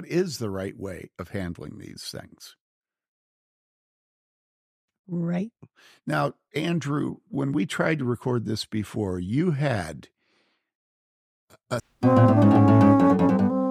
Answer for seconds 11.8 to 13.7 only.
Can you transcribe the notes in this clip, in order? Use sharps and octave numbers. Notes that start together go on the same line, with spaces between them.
B2 C4
A#2
A2
D4
G#2 C#4
A2
G#2
A2
G#2
F2
F#2
F2 C#4
F#2 C4
G2 B3
C4